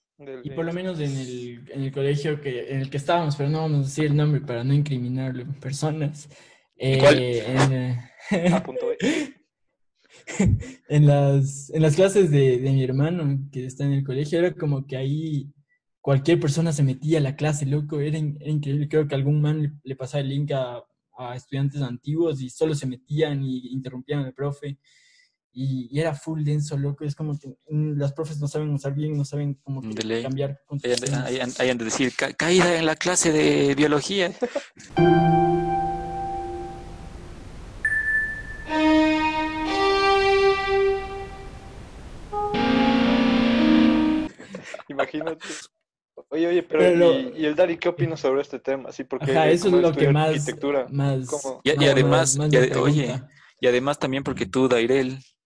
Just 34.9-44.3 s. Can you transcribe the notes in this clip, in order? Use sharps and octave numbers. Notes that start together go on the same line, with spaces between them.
E3 F4 G5
A6
D#4
G4
G#4
A#3 C4 G#4
C#4
G3
D#4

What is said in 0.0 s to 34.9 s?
Y por lo menos en el, en el colegio que, en el que estábamos, pero no vamos a decir el nombre para no incriminarle personas. Eh, en, en, las, en las clases de, de mi hermano que está en el colegio, era como que ahí cualquier persona se metía a la clase, loco, era, increíble. Creo que algún man le, pasaba el link a, estudiantes antiguos y solo se metían y interrumpían al profe. Y, era full denso, loco. Es como que mm, las profes no saben usar bien, no saben cómo cambiar. Hay de decir, caída en la clase de biología.